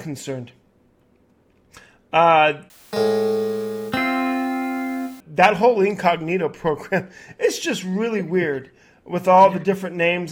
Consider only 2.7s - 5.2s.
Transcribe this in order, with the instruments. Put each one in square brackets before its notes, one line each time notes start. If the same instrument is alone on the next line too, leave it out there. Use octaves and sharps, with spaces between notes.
[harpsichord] A2 G#3
[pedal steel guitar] C4 F4 [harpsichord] E5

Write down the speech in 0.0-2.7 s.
concerned, uh,